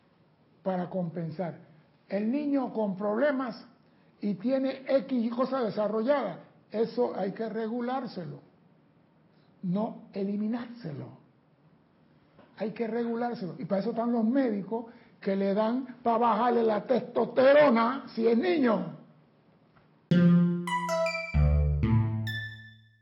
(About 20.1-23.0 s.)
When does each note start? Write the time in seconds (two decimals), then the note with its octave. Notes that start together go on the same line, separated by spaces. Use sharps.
20.11 F3
20.67 B5
20.89 E5
21.06 D7
21.34 D2
21.83 A2
22.27 A6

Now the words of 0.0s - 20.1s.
para compensar. El niño con problemas y tiene X cosas desarrolladas, eso hay que regulárselo, no eliminárselo. Hay que regulárselo. Y para eso están los médicos que le dan para bajarle la testosterona si es niño.